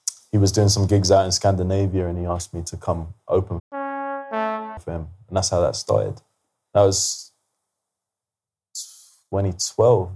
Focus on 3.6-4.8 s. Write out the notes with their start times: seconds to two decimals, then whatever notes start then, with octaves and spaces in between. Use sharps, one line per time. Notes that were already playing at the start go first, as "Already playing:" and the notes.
3.73 C#4
4.32 A3